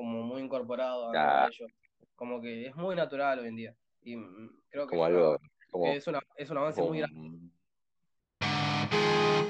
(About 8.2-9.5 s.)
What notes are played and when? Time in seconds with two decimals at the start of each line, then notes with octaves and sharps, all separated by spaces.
8.42 G#2 D3
8.92 D#3 F3 G#3 G#4